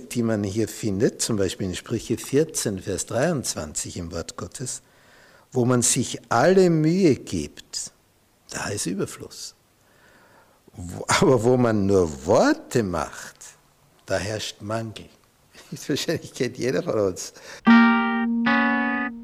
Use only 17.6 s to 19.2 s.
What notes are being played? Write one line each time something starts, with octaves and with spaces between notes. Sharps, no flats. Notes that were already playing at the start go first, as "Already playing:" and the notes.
A#3 G4 A#4
B3 C#4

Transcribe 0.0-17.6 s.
die man hier findet, zum Beispiel in Sprüche 14, Vers 23 im Wort Gottes, wo man sich alle Mühe gibt, da ist Überfluss. Aber wo man nur Worte macht, da herrscht Mangel. Wahrscheinlich kennt jeder von uns